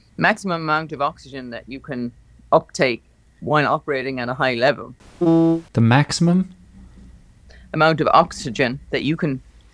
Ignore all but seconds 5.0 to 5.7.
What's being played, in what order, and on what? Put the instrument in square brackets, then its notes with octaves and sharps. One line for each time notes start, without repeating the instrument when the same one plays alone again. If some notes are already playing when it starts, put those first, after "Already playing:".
[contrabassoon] F3
E3